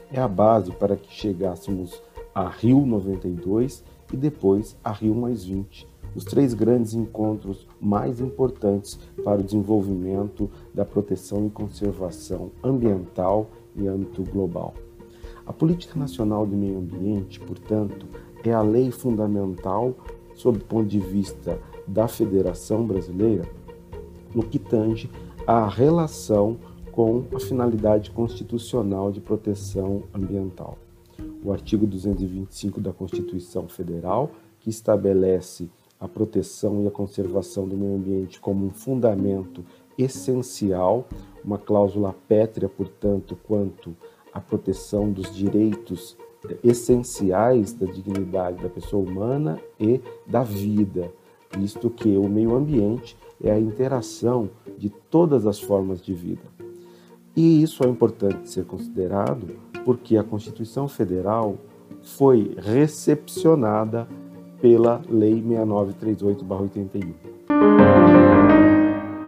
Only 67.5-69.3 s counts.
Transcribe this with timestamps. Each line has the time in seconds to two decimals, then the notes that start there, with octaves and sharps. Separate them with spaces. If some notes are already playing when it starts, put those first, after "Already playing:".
Already playing: D4
67.61 G#3
67.79 G2 C4
67.96 F3 D4
68.07 D4
68.14 G2 C4
68.32 G#1 D4
68.49 D#4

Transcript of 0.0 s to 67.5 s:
é a base para que chegássemos a Rio 92 e depois a Rio mais 20, os três grandes encontros mais importantes para o desenvolvimento da proteção e conservação ambiental em âmbito global. A Política Nacional de Meio Ambiente, portanto, é a lei fundamental sob o ponto de vista da Federação Brasileira no que tange à relação com a finalidade constitucional de proteção ambiental. O artigo 225 da Constituição Federal, que estabelece a proteção e a conservação do meio ambiente como um fundamento essencial, uma cláusula pétrea, portanto, quanto à proteção dos direitos essenciais da dignidade da pessoa humana e da vida, visto que o meio ambiente é a interação de todas as formas de vida. E isso é importante ser considerado porque a Constituição Federal foi recepcionada pela Lei 6938-81.